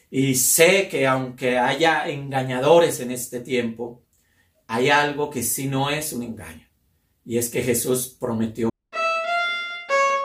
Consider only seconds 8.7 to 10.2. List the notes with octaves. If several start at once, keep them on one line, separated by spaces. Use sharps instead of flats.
E5
F5
C#5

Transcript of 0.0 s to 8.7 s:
y sé que aunque haya engañadores en este tiempo, hay algo que sí no es un engaño. Y es que Jesús prometió